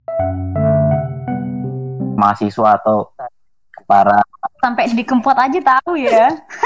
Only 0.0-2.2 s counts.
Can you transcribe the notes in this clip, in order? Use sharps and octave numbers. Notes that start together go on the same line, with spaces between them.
E5
F#2 F#5
D3 A3 E5
C3 F#5
G3 B3 F#5
C3
G3 C4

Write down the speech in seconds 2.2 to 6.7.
mahasiswa atau para sampai di kempot aja tahu ya